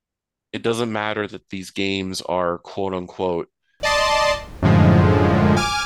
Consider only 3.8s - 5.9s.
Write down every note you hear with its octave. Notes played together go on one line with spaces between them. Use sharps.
D5 D#5 A5 C6
F#2 A2 D3 F3 G#3
G#5 D6 F6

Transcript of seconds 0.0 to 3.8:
it doesn't matter that these games are quote unquote